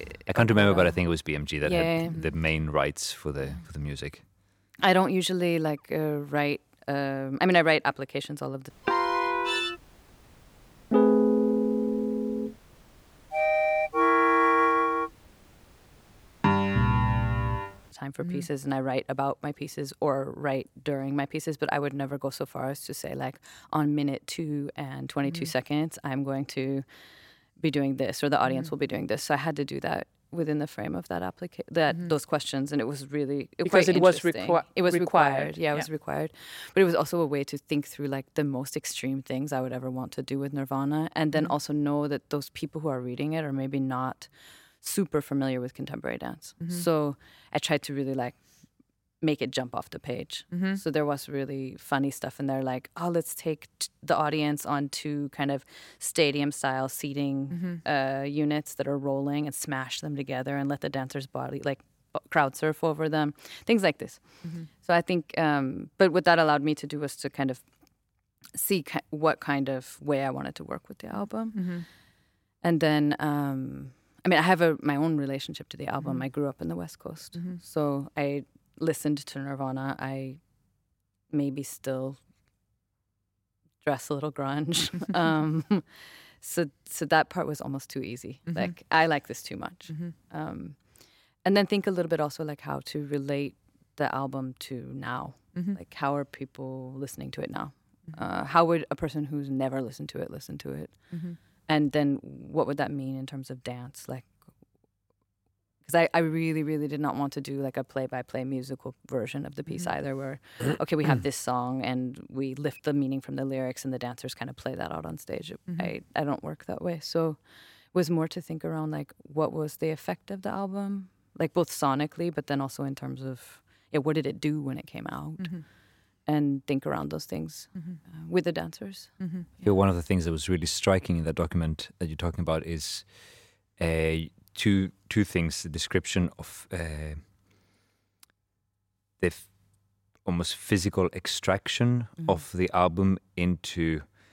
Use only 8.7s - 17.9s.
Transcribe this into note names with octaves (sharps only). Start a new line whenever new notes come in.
F4 G4 B4 A#5 C6
E6 F#6 A6
A3 C4 G#4 B4
D#5 G5
E4 A#4 G5 C#6
G2
C2 A#2